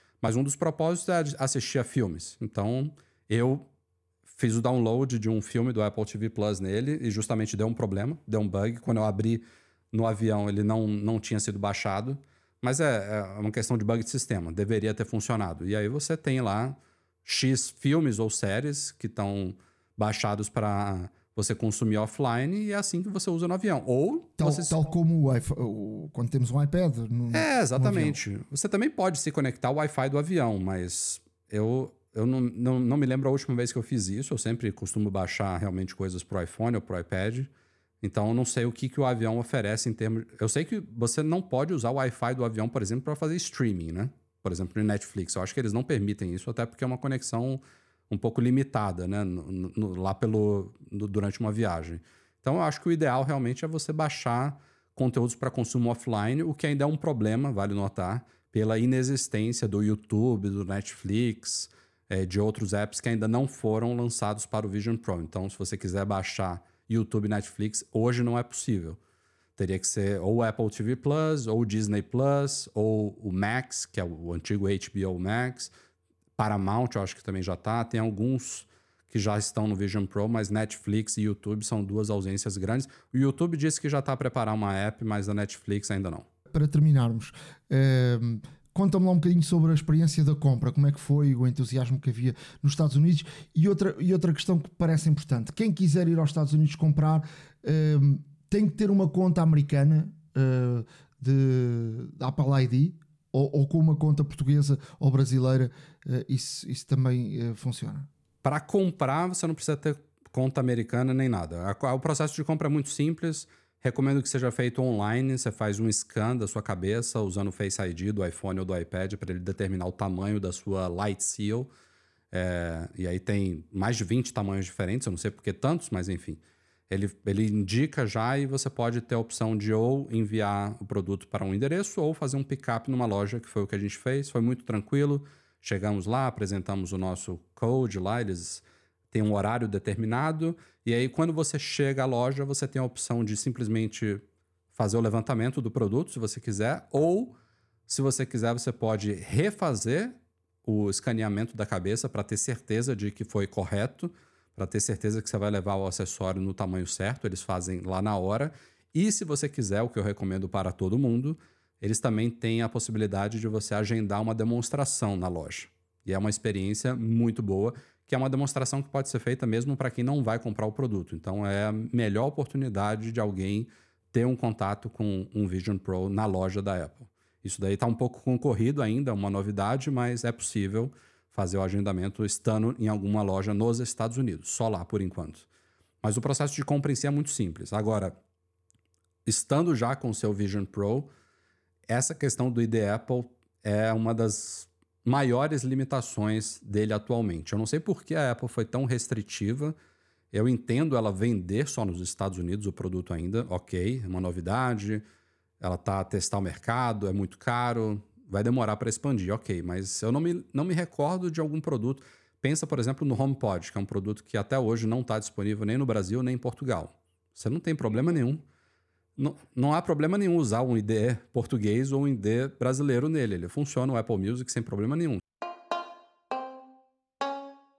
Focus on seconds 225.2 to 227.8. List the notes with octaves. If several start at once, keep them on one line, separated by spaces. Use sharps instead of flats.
F4
F4
C4
C#4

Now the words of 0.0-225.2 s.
mas um dos propósitos é assistir a filmes. Então, eu fiz o download de um filme do Apple TV Plus nele e justamente deu um problema, deu um bug. Quando eu abri no avião, ele não, não tinha sido baixado, mas é, é uma questão de bug de sistema, deveria ter funcionado. E aí você tem lá X filmes ou séries que estão baixados para você consumir offline e é assim que você usa no avião. Ou Tal, você... tal como o, iPhone, o- quando temos um iPad. No, É, exatamente. Você também pode se conectar ao Wi-Fi do avião, mas eu, eu não, não, não me lembro a última vez que eu fiz isso. Eu sempre costumo baixar realmente coisas pro iPhone ou pro iPad. Então eu não sei o que, que o avião oferece em termos. Eu sei que você não pode usar o Wi-Fi do avião, por exemplo, para fazer streaming, né? Por exemplo, no Netflix. Eu acho que eles não permitem isso, até porque é uma conexão um pouco limitada, né? No- no- lá pelo, no- durante uma viagem. Então eu acho que o ideal realmente é você baixar conteúdos para consumo offline, o que ainda é um problema, vale notar, pela inexistência do YouTube, do Netflix, eh, de outros apps que ainda não foram lançados para o Vision Pro. Então, se você quiser baixar YouTube e Netflix, hoje não é possível. Teria que ser ou Apple TV Plus, ou Disney Plus, ou o Max, que é o antigo HBO Max. Paramount, eu acho que também já tá. Tem alguns que já estão no Vision Pro, mas Netflix e YouTube são duas ausências grandes. O YouTube disse que já está a preparar uma app, mas a Netflix ainda não. Para terminarmos, ehm, conta-me lá um bocadinho sobre a experiência da compra, como é que foi, o entusiasmo que havia nos Estados Unidos e outra, e outra questão que parece importante: quem quiser ir aos Estados Unidos comprar ehm, tem que ter uma conta americana eh, de, Apple ID. Ou, ou com uma conta portuguesa ou brasileira, eh, isso, isso também eh, funciona. Para comprar, você não precisa ter conta americana nem nada. O processo de compra é muito simples. Recomendo que seja feito online. Você faz um scan da sua cabeça usando o Face ID do iPhone ou do iPad para ele determinar o tamanho da sua Light Seal. É, e aí tem mais de 20 tamanhos diferentes, eu não sei por que tantos, mas enfim. Ele, ele indica já e você pode ter a opção de ou enviar o produto para um endereço ou fazer um pick-up numa loja, que foi o que a gente fez. Foi muito tranquilo. Chegamos lá, apresentamos o nosso code lá, eles têm um horário determinado. E aí, quando você chega à loja, você tem a opção de simplesmente fazer o levantamento do produto, se você quiser, ou se você quiser, você pode refazer o escaneamento da cabeça para ter certeza de que foi correto, para ter certeza que você vai levar o acessório no tamanho certo, eles fazem lá na hora. E se você quiser, o que eu recomendo para todo mundo, eles também têm a possibilidade de você agendar uma demonstração na loja. E é uma experiência muito boa, que é uma demonstração que pode ser feita mesmo para quem não vai comprar o produto. Então é a melhor oportunidade de alguém ter um contato com um Vision Pro na loja da Apple. Isso daí está um pouco concorrido ainda, é uma novidade, mas é possível fazer o agendamento estando em alguma loja nos Estados Unidos, só lá por enquanto. Mas o processo de compra em si é muito simples. Agora, estando já com o seu Vision Pro, essa questão do ID Apple é uma das maiores limitações dele atualmente. Eu não sei por que a Apple foi tão restritiva. Eu entendo ela vender só nos Estados Unidos o produto ainda, ok, é uma novidade. Ela tá a testar o mercado, é muito caro, vai demorar para expandir, ok. Mas eu não me, não me recordo de algum produto. Pensa, por exemplo, no HomePod, que é um produto que até hoje não está disponível nem no Brasil nem em Portugal. Você não tem problema nenhum não, não há problema nenhum usar um ID português ou um ID brasileiro nele. Ele funciona o Apple Music sem problema nenhum.